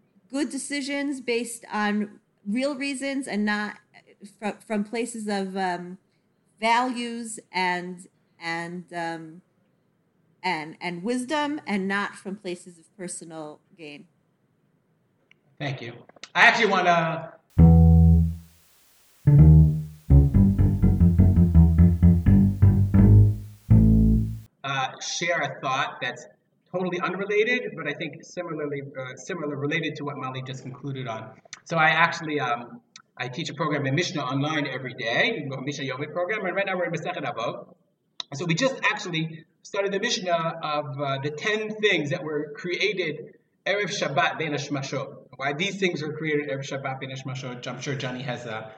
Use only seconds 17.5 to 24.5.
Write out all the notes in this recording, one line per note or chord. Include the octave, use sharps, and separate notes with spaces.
E2 E3
D3
D#2 D#3
C#2 C#3
G1 G2
G1 G2
F#1 F#2
F2
F#1 F#2
F2
E2
F2
F2
G1 G2
G1 G2
G2
G#1 G#2
A1 A2